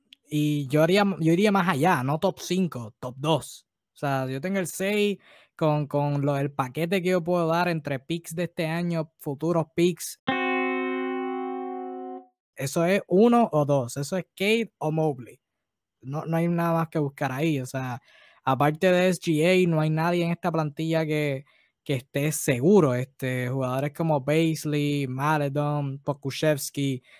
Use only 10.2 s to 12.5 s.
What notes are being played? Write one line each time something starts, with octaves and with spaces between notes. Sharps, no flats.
C4 F#4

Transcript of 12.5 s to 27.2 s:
eso es uno o dos, eso es Kate o Mobley. No, no hay nada más que buscar ahí. O sea, aparte de SGA, no hay nadie en esta plantilla que, que esté seguro. Este, jugadores como Baisley, Maledon, Pokushevsky